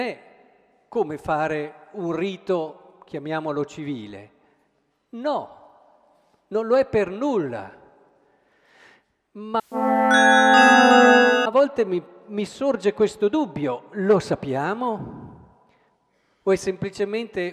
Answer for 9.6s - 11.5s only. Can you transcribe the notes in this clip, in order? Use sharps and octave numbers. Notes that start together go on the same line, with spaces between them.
A3 C4
F#6 G#6
B3 D#6 E7
D#6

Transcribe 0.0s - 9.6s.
è come fare un rito, chiamiamolo civile. No, non lo è per nulla. Ma